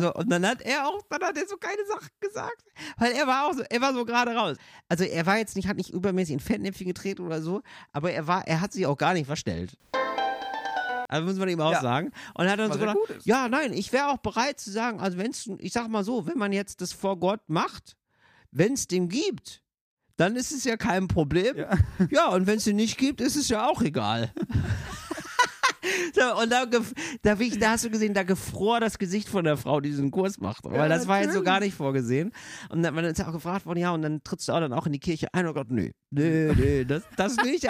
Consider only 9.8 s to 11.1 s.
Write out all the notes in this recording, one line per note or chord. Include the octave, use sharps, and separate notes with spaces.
C3 E3 A3 C4 C5
G5
G5
A5
G5
F#5
B3